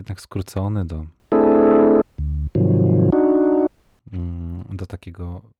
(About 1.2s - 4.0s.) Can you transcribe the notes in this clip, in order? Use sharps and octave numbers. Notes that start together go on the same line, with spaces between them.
A3 C4 D4 E4 G#4 A4
D2
G#2 C3 D#3 F3 F#3
D4 D#4 F#4